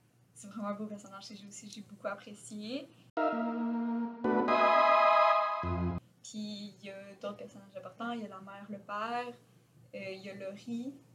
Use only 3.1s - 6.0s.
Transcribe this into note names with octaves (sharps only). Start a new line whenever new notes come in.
D#4 A#4 E5 F5
A#3
A3 B3 D4 F#4 B4
D#5 E5 G#5 B5 C6 D#6
F2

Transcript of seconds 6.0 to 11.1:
Puis il y a d'autres personnages importants, il y a la mère, le père, euh, il y a Laurie